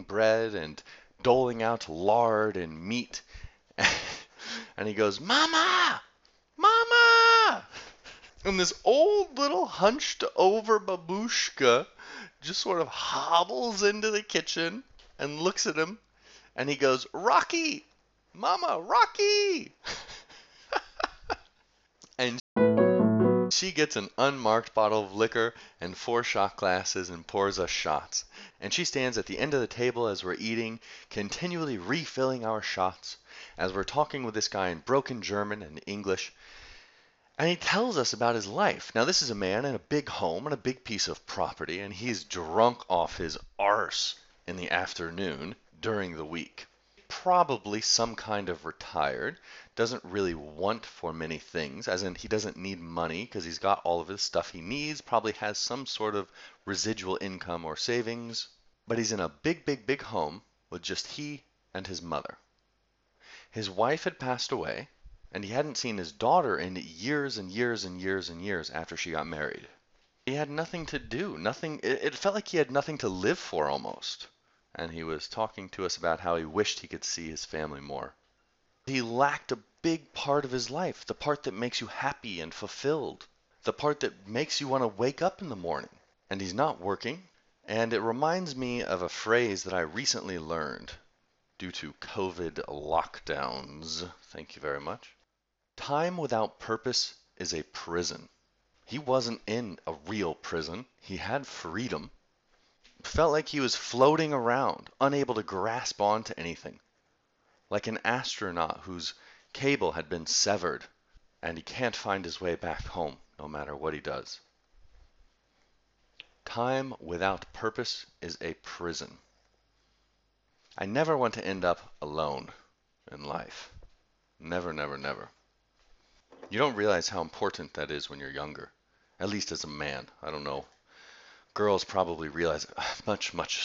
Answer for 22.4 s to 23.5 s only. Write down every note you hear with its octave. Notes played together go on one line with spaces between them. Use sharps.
A2 B4
F#3 B3 C#5
A2
F#3 B3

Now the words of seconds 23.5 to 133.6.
she gets an unmarked bottle of liquor and four shot glasses and pours us shots. And she stands at the end of the table as we're eating, continually refilling our shots, as we're talking with this guy in broken German and English. And he tells us about his life. Now, this is a man in a big home and a big piece of property, and he's drunk off his arse in the afternoon during the week probably some kind of retired, doesn't really want for many things, as in he doesn't need money because he's got all of his stuff he needs, probably has some sort of residual income or savings, but he's in a big, big, big home with just he and his mother. His wife had passed away, and he hadn't seen his daughter in years and years and years and years after she got married. He had nothing to do, nothing, it, it felt like he had nothing to live for almost and he was talking to us about how he wished he could see his family more. He lacked a big part of his life, the part that makes you happy and fulfilled, the part that makes you want to wake up in the morning. And he's not working. And it reminds me of a phrase that I recently learned due to COVID lockdowns. Thank you very much. Time without purpose is a prison. He wasn't in a real prison, he had freedom felt like he was floating around, unable to grasp onto anything. Like an astronaut whose cable had been severed and he can't find his way back home no matter what he does. Time without purpose is a prison. I never want to end up alone in life. Never, never, never. You don't realize how important that is when you're younger. At least as a man. I don't know girls probably realize it much, much